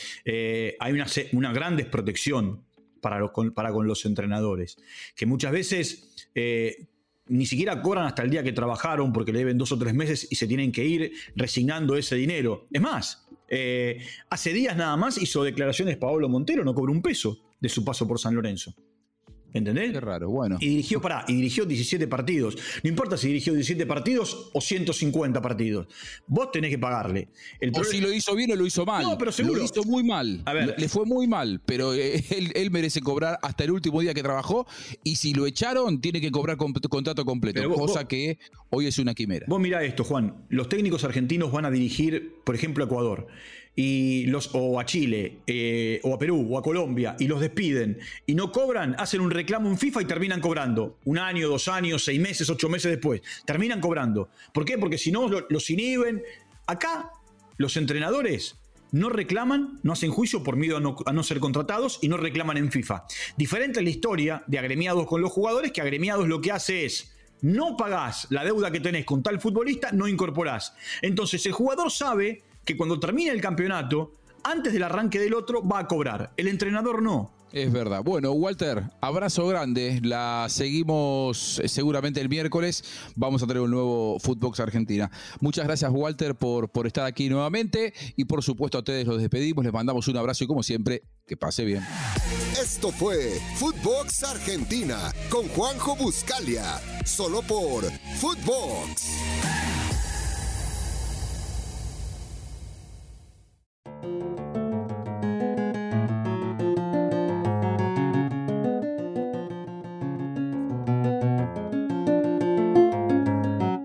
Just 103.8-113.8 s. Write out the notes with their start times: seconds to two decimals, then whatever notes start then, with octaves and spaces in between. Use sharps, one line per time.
103.86 D2
104.03 F3
104.20 D2
104.37 D2
104.55 A3
104.72 G#2
104.89 G#2
105.06 G#2
105.22 G#3
105.40 B3
105.57 G#3
105.74 G#3
105.91 A2
106.08 A2
106.25 F#3
106.42 A2
106.59 F3
106.77 F3
106.93 D4
107.11 F3
107.28 G#2
107.45 G#2
107.62 F#3
107.79 F#3
107.96 C#3
108.13 C#3
108.31 C#3
108.48 G#3
108.64 B3
108.82 D4
108.98 F3
109.16 B3
109.33 F3
109.50 F3
109.67 F3
109.84 F3
110.01 C#3
110.19 C#3
110.36 C#4
110.52 D2
110.70 B2
110.87 B2
111.04 B3
111.21 B2
111.38 F2
111.56 G#3
111.72 C#4
111.90 F3
112.07 D4
112.24 F3
112.41 F3
112.57 A3
112.75 F4
112.92 G#2
113.09 C#4
113.26 G#2
113.44 C#4
113.60 F#3